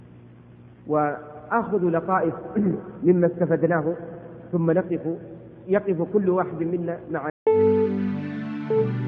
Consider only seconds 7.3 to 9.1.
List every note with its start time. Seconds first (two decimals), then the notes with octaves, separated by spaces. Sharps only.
7.46 G2 G3 B3 A4
8.08 D3 A3 D4
8.70 B2 G3 D4 A4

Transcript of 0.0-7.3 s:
وآخذ لطائف مما استفدناه ثم نقف يقف كل واحد منا مع